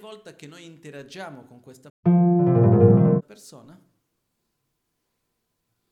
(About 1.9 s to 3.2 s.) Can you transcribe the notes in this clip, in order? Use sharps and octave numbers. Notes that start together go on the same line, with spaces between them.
F3
D3
C3
A#2
G2
G#2
A#2
C3
D#3
D3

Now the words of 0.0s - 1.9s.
volta che noi interagiamo con questa